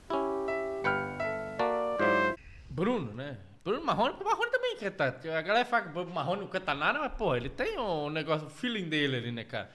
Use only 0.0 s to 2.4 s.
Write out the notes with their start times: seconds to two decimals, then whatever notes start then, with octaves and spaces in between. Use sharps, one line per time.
0.10 C#4 E4 G4
0.48 E5
0.84 G1 B4 G5 F6 C#7
1.20 A4 E5
1.59 A#3 F#4 D5 A5
2.00 G#2 F#3 E4 F4 C5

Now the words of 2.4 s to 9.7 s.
Bruno, né? Bruno Marrone, o Marrone também canta. A galera fala que o Marrone não canta nada, mas, pô, ele tem um negócio, o feeling dele ali, né, cara?